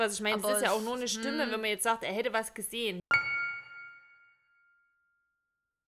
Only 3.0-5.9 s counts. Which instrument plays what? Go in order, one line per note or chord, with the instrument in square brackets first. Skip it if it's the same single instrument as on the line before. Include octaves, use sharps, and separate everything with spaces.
[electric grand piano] F6 C#7